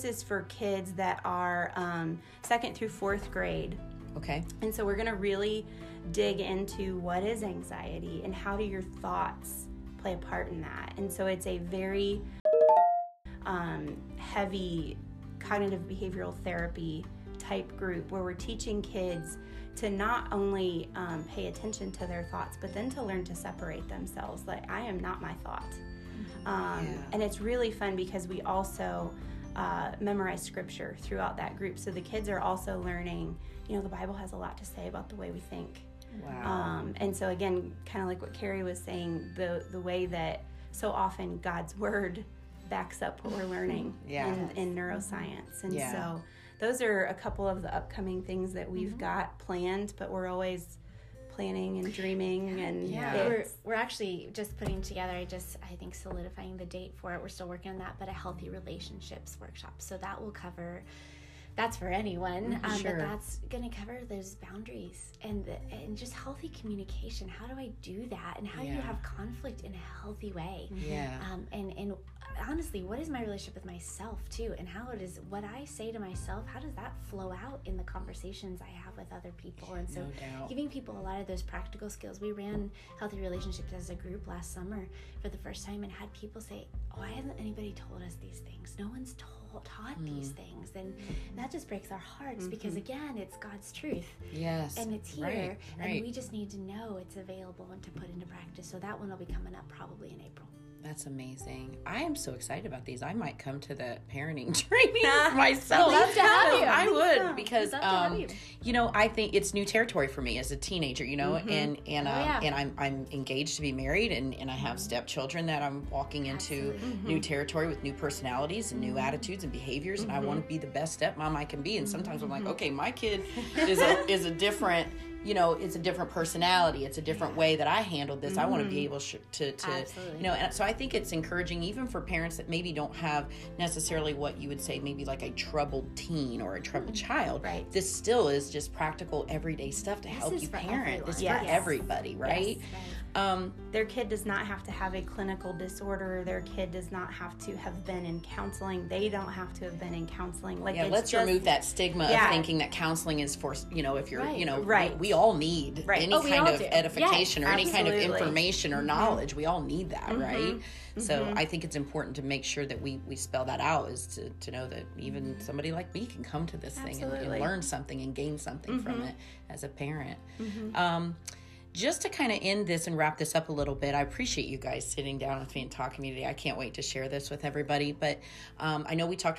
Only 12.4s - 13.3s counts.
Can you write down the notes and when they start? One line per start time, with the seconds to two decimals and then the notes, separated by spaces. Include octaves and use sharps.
12.45 D#5
12.53 A#4
12.61 D#5
12.69 A5
12.77 F5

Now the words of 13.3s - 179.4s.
um, heavy cognitive behavioral therapy type group where we're teaching kids to not only um, pay attention to their thoughts, but then to learn to separate themselves. Like, I am not my thought. Um, Yeah. And it's really fun because we also uh, memorize scripture throughout that group. So the kids are also learning, you know, the Bible has a lot to say about the way we think. Wow. Um, and so again, kind of like what Carrie was saying, the the way that so often God's word backs up what we're learning Yeah. in, in neuroscience. And Yeah. so those are a couple of the upcoming things that we've mm-hmm. got planned, but we're always planning and dreaming and Yeah. We're, we're actually just putting together, I just, I think, solidifying the date for it. We're still working on that, but a healthy relationships workshop. So that will cover, that's for anyone, um, Sure. but that's going to cover those boundaries and the, and just healthy communication. How do I do that? And how do you have conflict in a healthy way? Yeah. Um, and, and honestly, what is my relationship with myself too? And how does what I say to myself, how does that flow out in the conversations I have with other people? And so No giving people a lot of those practical skills. We ran healthy relationships as a group last summer for the first time and had people say, "Why hasn't anybody told us these things? No one's told taught these Hmm. things." And that just breaks our hearts because again, it's God's truth yes. and it's here, Right. Right. and we just need to know it's available and to put into practice. So that one will be coming up probably in April. That's amazing. I am so excited about these. I might come to the parenting training myself. love to have you. I would so. because We'd love to have um, you. you know I think it's new territory for me as a teenager. You know, mm-hmm. and and oh, um, Oh, yeah. and I'm I'm engaged to be married, and and I have stepchildren that I'm walking into Absolutely. new mm-hmm. territory with new personalities and new mm-hmm. attitudes and behaviors, and I want to be the best stepmom I can be. And sometimes I'm like, okay, my kid is a is a different. You know, it's a different personality. It's a different way that I handled this. I want to be mm-hmm. able sh- to, to Absolutely. you know, and so I think it's encouraging even for parents that maybe don't have necessarily what you would say maybe like a troubled teen or a troubled mm-hmm. child. Right. This still is just practical everyday stuff to help you parent. This is everyone. for everybody, right? Um, their kid does not have to have a clinical disorder. Their kid does not have to have been in counseling. They don't have to have been in counseling. Like yeah, it's let's just- remove that stigma Yeah. of thinking that counseling is for you know if you're Right. you know Right. we, we all need Right. any Oh, kind of do. edification Yes, or any kind of information or knowledge. We all need that, right? So Mm-hmm. I think it's important to make sure that we we spell that out is to, to know that even somebody like me can come to this thing and, and learn something and gain something from Mm-hmm. it as a parent. Um, just to kind of end this and wrap this up a little bit, I appreciate you guys sitting down with me and talking to me today. I can't wait to share this with everybody. But um, I know we talked